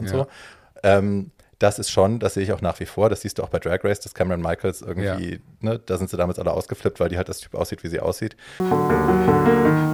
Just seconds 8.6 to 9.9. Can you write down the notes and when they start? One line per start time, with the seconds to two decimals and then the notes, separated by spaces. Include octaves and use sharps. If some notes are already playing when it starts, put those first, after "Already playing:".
Already playing: F#3
8.71 D3
8.90 D#2
9.08 F#3
9.28 D3
9.46 A#3
9.65 D#3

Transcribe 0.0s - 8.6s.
Ja. so. Ähm, das ist schon, das sehe ich auch nach wie vor, das siehst du auch bei Drag Race, dass Cameron Michaels irgendwie, ne, da sind sie damals alle ausgeflippt, weil die halt das Typ aussieht, wie sie aussieht.